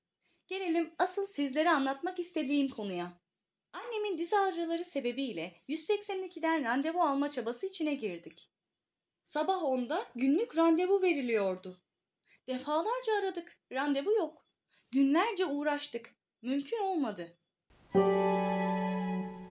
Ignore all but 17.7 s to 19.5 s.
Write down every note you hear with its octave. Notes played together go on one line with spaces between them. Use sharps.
F#3 G4 A4 D5 G#5 B5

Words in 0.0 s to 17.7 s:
Gelelim asıl sizlere anlatmak istediğim konuya. Annemin diz ağrıları sebebiyle 182'den randevu alma çabası içine girdik. Sabah 10'da günlük randevu veriliyordu. Defalarca aradık, randevu yok. Günlerce uğraştık, mümkün olmadı.